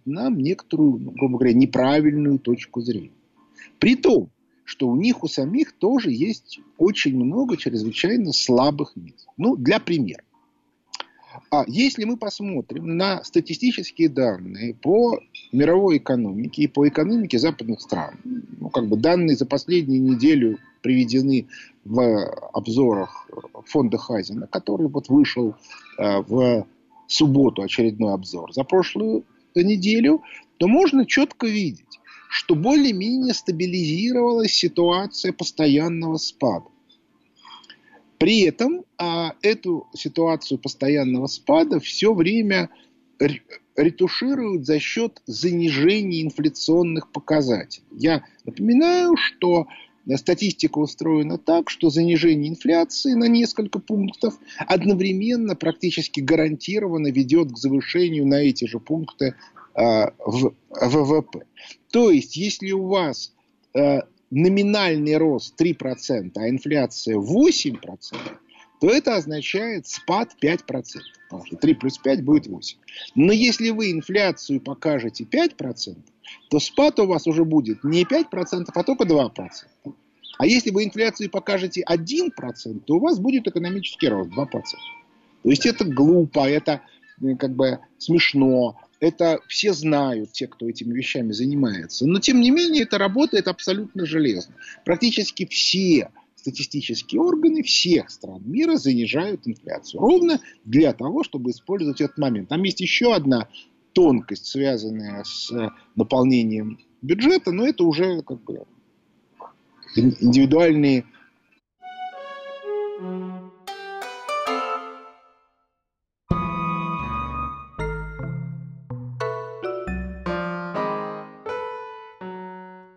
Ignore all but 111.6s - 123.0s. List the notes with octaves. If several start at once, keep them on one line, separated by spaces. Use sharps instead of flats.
F#5
C#5
G#4
F#3
G4
B4 F#5
D5
B3 C4 A4 F5
E3 F#3 G#3 B5 C#6 D#6
C#2 A#2
G#1 D#3 A4 A#5 F6 C7
C3 E3
B2
A4 B4 E5 B5 C#6 F#6
F4 F#4 D5 E6
C2 F#3 A6 D#7
F3 D5
D#3 G#3 C4 D#5 B5 D6
A4 B4
F#3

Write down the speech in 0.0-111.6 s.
нам некоторую, ну, грубо говоря, неправильную точку зрения. При том, что у них у самих тоже есть очень много чрезвычайно слабых мест. Ну, для примера. А если мы посмотрим на статистические данные по мировой экономике и по экономике западных стран, ну, как бы данные за последнюю неделю приведены в обзорах фонда Хазина, который вот вышел э, в субботу очередной обзор за прошлую неделю, то можно четко видеть, что более-менее стабилизировалась ситуация постоянного спада. При этом а, эту ситуацию постоянного спада все время ретушируют за счет занижения инфляционных показателей. Я напоминаю, что статистика устроена так, что занижение инфляции на несколько пунктов одновременно практически гарантированно ведет к завышению на эти же пункты а, в ВВП. То есть, если у вас а, номинальный рост 3%, а инфляция 8%, то это означает спад 5%. Потому что 3 плюс 5 будет 8. Но если вы инфляцию покажете 5%, то спад у вас уже будет не 5%, а только 2%. А если вы инфляцию покажете 1%, то у вас будет экономический рост 2%. То есть это глупо, это э, как бы смешно, это все знают, те, кто этими вещами занимается. Но, тем не менее, это работает абсолютно железно. Практически все статистические органы всех стран мира занижают инфляцию. Ровно для того, чтобы использовать этот момент. Там есть еще одна тонкость, связанная с наполнением бюджета, но это уже как бы индивидуальные